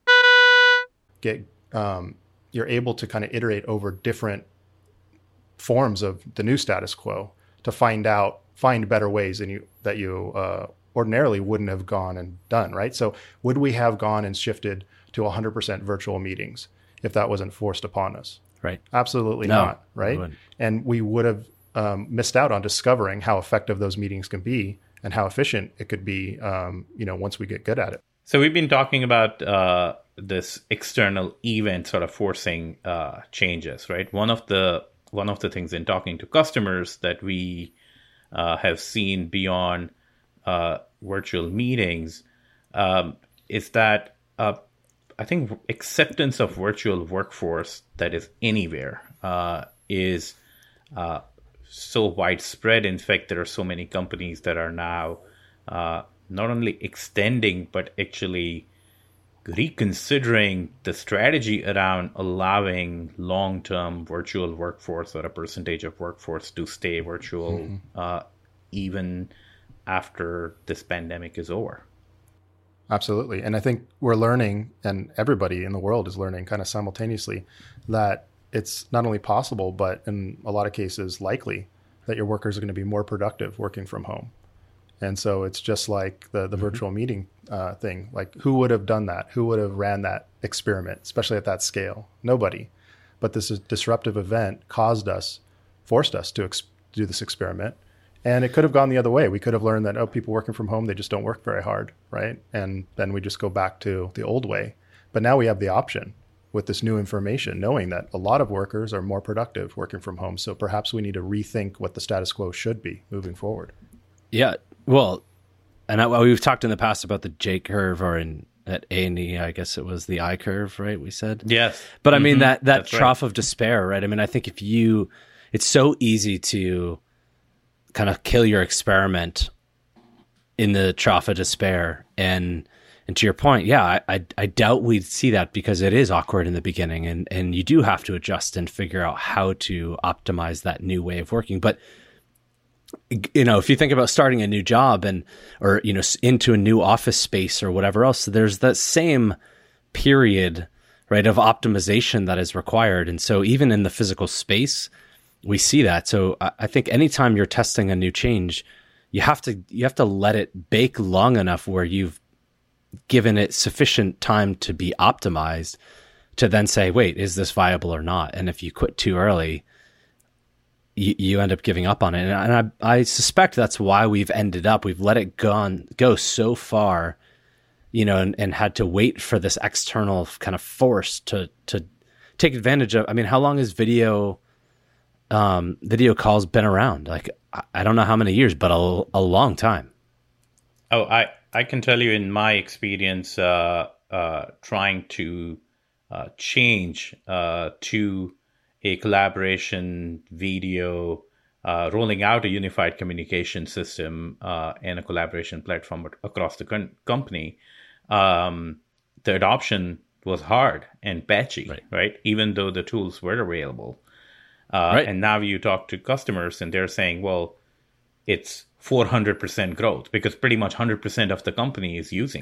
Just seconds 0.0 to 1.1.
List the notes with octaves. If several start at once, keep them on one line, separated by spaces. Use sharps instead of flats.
B4
B4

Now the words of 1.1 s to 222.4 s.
get um, you're able to kind of iterate over different forms of the new status quo to find out find better ways than you that you uh, ordinarily wouldn't have gone and done, right? So would we have gone and shifted to 100% virtual meetings if that wasn't forced upon us? Right. Absolutely no, not, right? We and we would have um, missed out on discovering how effective those meetings can be and how efficient it could be, um, you know, once we get good at it. So we've been talking about uh, this external event sort of forcing uh, changes, right? One of the one of the things in talking to customers that we uh, have seen beyond uh, virtual meetings um, is that uh, I think acceptance of virtual workforce that is anywhere uh, is uh, so widespread. In fact, there are so many companies that are now uh, not only extending but actually reconsidering the strategy around allowing long-term virtual workforce or a percentage of workforce to stay virtual mm-hmm. Uh, even after this pandemic is over. Absolutely. And I think we're learning, and everybody in the world is learning kind of simultaneously, that it's not only possible, but in a lot of cases, likely that your workers are going to be more productive working from home. And so it's just like the, the mm-hmm. virtual meeting uh, thing. Like, who would have done that? Who would have ran that experiment, especially at that scale? Nobody. But this disruptive event caused us, forced us to ex- do this experiment and it could have gone the other way. We could have learned that, oh, people working from home, they just don't work very hard, right? And then we just go back to the old way. But now we have the option with this new information, knowing that a lot of workers are more productive working from home. So perhaps we need to rethink what the status quo should be moving forward. Yeah. Well, and I, well, we've talked in the past about the J curve or in at A and E, I guess it was the I curve, right? We said yes, but I mean mm-hmm. that that That's trough right. of despair, right? I mean, I think if you, it's so easy to kind of kill your experiment in the trough of despair. And and to your point, yeah, I, I, I doubt we'd see that because it is awkward in the beginning, and and you do have to adjust and figure out how to optimize that new way of working. But you know, if you think about starting a new job and or you know into a new office space or whatever else, there's that same period right, of optimization that is required. And so even in the physical space, we see that. So I, think anytime you're testing a new change, you have to you have to let it bake long enough where you've given it sufficient time to be optimized to then say, wait, is this viable or not? And if you quit too early, you, you end up giving up on it. And, I, I suspect that's why we've ended up, we've let it go, on, go so far, you know, and, and had to wait for this external kind of force to, to take advantage of. I mean, how long has video, um, video calls been around? Like, I, don't know how many years, but a, a long time. Oh, I, I can tell you in my experience, uh, uh, trying to uh, change uh, to a collaboration video, uh, rolling out a unified communication system uh, and a collaboration platform across the con- company, um, the adoption was hard and patchy, right? right? Even though the tools were available. Uh, right. And now you talk to customers and they're saying, well, it's 400% growth because pretty much 100% of the company is using